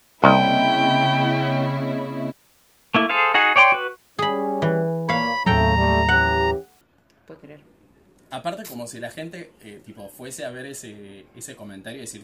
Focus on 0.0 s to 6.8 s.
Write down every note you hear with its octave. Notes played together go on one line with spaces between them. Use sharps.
C2 C#3 A#3 C4 E4 D#5 G5
A3 A#3 E4
G#4 A4 C5 F5
D#4 F#4 G#4 F#5
C#5 D5 G5 A#5 C6
F#4 B4
G3 C#4 G#4 B5
E3
A#2 A#3 C#5 F5 B5
D#2 A2 C#3 F#3 A3 A4 G5 A#5
G3 A3
E3 C#4 G4 F#5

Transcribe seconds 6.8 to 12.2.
Puedes creer. Aparte, como si la gente eh, tipo fuese a ver ese, ese comentario y decir,